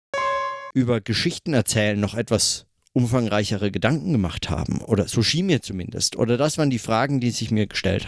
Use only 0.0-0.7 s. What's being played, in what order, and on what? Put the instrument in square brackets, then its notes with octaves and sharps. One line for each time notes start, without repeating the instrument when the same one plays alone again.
[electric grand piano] C#5
C6
C#6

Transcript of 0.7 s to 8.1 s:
über Geschichten erzählen noch etwas umfangreichere Gedanken gemacht haben. Oder so schien mir zumindest. Oder das waren die Fragen, die sich mir gestellt